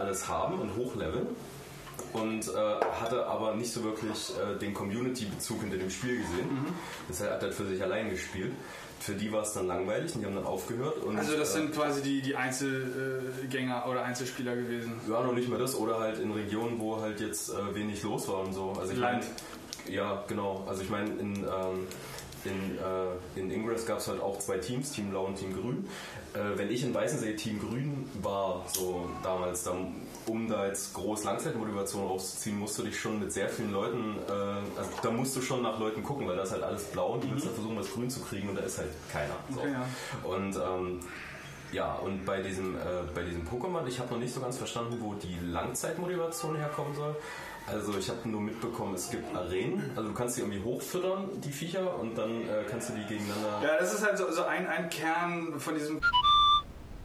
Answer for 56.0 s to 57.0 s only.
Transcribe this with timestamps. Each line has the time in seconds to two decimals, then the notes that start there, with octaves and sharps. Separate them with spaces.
56.03 F6
56.13 B5
56.23 D6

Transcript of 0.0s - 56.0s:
alles haben und hochleveln und äh, hatte aber nicht so wirklich äh, den Community-Bezug hinter dem Spiel gesehen. Das hat halt für sich allein gespielt. Für die war es dann langweilig und die haben dann aufgehört. Und, Also das äh, sind quasi die, die Einzelgänger oder Einzelspieler gewesen. ja, noch nicht mal das. Oder halt in Regionen, wo halt jetzt äh, wenig los war und so. Also ich meine, Land. ja, genau. Also ich meine, in, ähm, in, äh, in Ingress gab es halt auch zwei Teams, Team Blau und Team Grün. Äh, wenn ich in Weißensee Team Grün war, so damals, dann, um da jetzt groß Langzeitmotivation rauszuziehen, musst du dich schon mit sehr vielen Leuten, äh, also da musst du schon nach Leuten gucken, weil da ist halt alles blau und du willst halt versuchen, das Grün zu kriegen und da ist halt keiner. So. Okay, ja. Und ähm, ja, und bei diesem, äh, bei diesem Pokémon, ich habe noch nicht so ganz verstanden, wo die Langzeitmotivation herkommen soll. Also ich habe nur mitbekommen, es gibt Arenen, also du kannst die irgendwie hochfüttern, die Viecher, und dann äh, kannst du die gegeneinander... Ja, das ist halt so, so ein, ein Kern von diesem